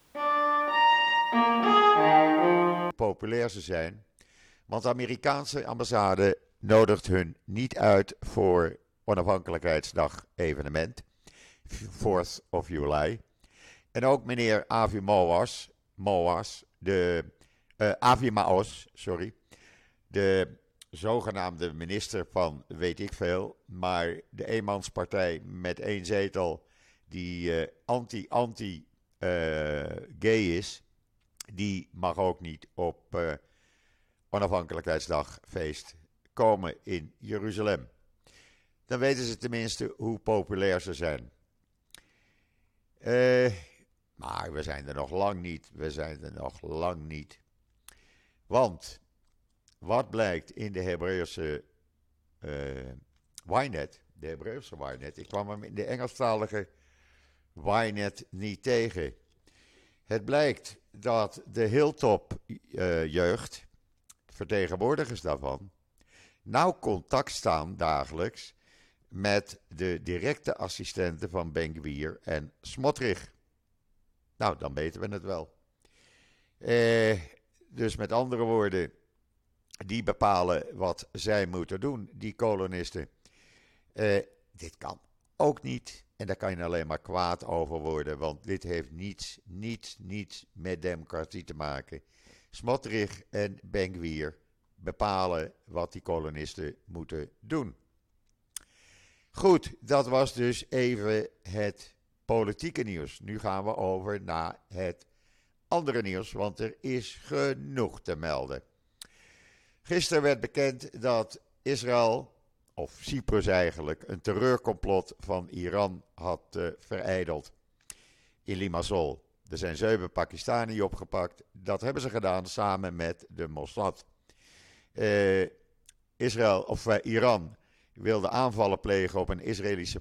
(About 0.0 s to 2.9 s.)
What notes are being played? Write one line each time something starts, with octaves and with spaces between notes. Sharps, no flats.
D4
A#5
A#3
G#4
D#3
F3